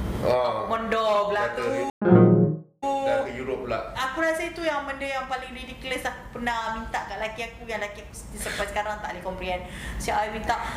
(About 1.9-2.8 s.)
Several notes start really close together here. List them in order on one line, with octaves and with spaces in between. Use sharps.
G#3 F3 F#3 A#2 D#3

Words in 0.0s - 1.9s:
Oh, Mondo pula tu.